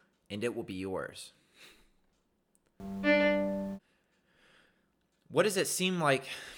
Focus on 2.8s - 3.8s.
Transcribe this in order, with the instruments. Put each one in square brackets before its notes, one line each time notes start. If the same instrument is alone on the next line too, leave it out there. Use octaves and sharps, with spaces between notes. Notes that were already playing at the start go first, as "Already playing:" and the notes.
Already playing: [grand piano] G2
[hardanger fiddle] D4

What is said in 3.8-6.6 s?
What does it seem like